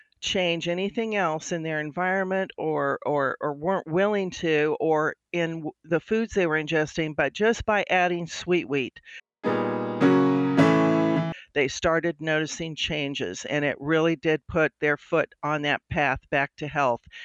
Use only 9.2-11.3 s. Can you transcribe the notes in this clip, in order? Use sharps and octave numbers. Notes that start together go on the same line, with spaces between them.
A#2 G3 B3 D#4 G#4
C#3 F#3 A#3 C#4 F#4
A2 E3 A3 C#4 E4
E3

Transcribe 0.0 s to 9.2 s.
change anything else in their environment or or or weren't willing to or in the foods they were ingesting but just by adding sweet wheat